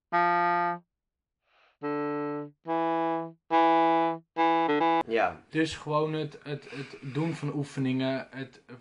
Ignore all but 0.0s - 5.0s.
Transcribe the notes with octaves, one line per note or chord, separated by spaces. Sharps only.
F3
D3
E3
E3
E3
D3
E3